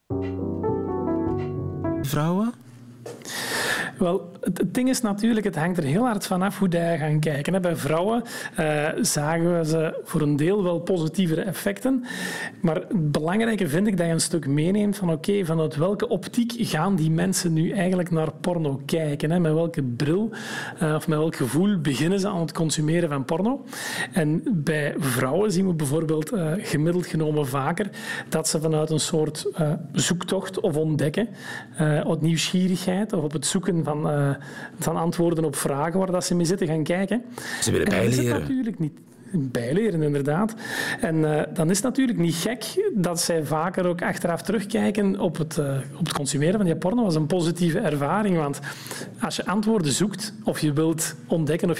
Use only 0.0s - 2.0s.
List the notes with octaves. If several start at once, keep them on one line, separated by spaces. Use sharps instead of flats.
F#2 G4
E3 G3 B3
A4
F#2 G4
F#4
E3 G3 B3
E4
G1 F#4
F#2 C#3
E4